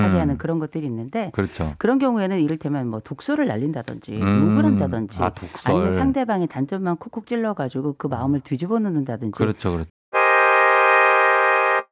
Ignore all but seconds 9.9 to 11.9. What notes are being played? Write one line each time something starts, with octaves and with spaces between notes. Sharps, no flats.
G4 A#4 C5 D#5 G#5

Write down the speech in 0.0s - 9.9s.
하는 그런 것들이 있는데 그렇죠. 그런 경우에는 이를테면 뭐 독소를 날린다든지 음. 욕을 한다든지 아. 아니면 상대방의 단점만 콕콕 찔러 가지고 그 마음을 뒤집어 놓는다든지 그렇죠, 그렇죠.